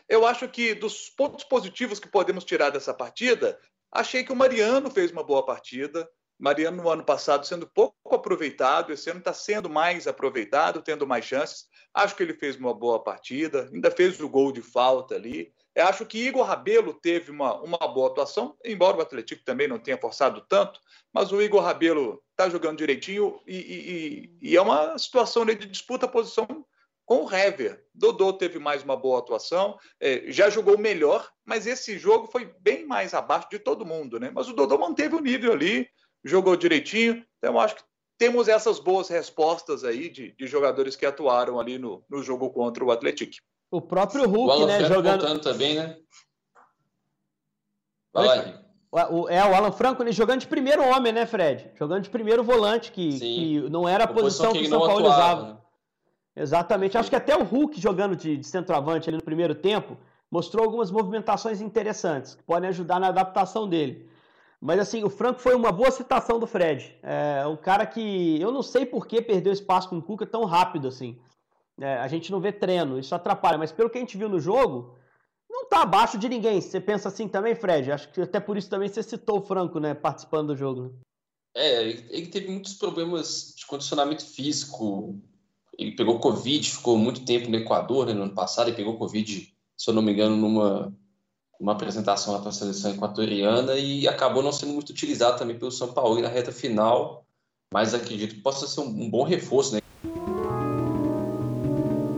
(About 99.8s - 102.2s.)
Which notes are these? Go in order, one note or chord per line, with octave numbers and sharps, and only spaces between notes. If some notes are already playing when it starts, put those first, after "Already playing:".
E4
F4
G#3 F#4
A4
G#4
B2
D4
B2
E4
D#4
G#3 D4
D#4
G#3
B2
C#3 D4
D#4
A3 D4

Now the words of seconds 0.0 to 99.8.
Eu acho que dos pontos positivos que podemos tirar dessa partida, achei que o Mariano fez uma boa partida. Mariano, no ano passado, sendo pouco aproveitado, esse ano está sendo mais aproveitado, tendo mais chances. Acho que ele fez uma boa partida, ainda fez o gol de falta ali. Eu acho que Igor Rabelo teve uma, uma boa atuação, embora o Atlético também não tenha forçado tanto, mas o Igor Rabelo está jogando direitinho e, e, e, é uma situação de disputa a posição com o Hever. Dodô teve mais uma boa atuação, é, já jogou melhor, mas esse jogo foi bem mais abaixo de todo mundo, né? Mas o Dodô manteve o nível ali, jogou direitinho, então eu acho que temos essas boas respostas aí de, de jogadores que atuaram ali no, no jogo contra o Atlético. O próprio Hulk, o né, jogando também, né? Vai O, é, o Alan Franco ele jogando de primeiro homem, né, Fred? Jogando de primeiro volante, que, que não era a posição, posição que, que o São Paulo atuava, usava. Né? Exatamente. Acho que até o Hulk jogando de, de centroavante ali no primeiro tempo mostrou algumas movimentações interessantes que podem ajudar na adaptação dele. Mas assim, o Franco foi uma boa citação do Fred. É um cara que eu não sei por que perdeu espaço com o Cuca tão rápido assim. É, a gente não vê treino, isso atrapalha. Mas pelo que a gente viu no jogo, não está abaixo de ninguém. Você pensa assim também, Fred? Acho que até por isso também você citou o Franco, né, participando do jogo. É, ele teve muitos problemas de condicionamento físico ele pegou Covid, ficou muito tempo no Equador, né, no ano passado, ele pegou Covid, se eu não me engano, numa uma apresentação para a seleção equatoriana e acabou não sendo muito utilizado também pelo São Paulo na reta final, mas acredito que possa ser um, bom reforço, né?